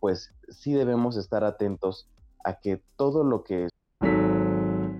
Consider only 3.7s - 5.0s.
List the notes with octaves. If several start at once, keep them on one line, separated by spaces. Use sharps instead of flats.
G#1 G#2 F#3 A4 B6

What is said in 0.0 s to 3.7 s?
pues sí debemos estar atentos a que todo lo que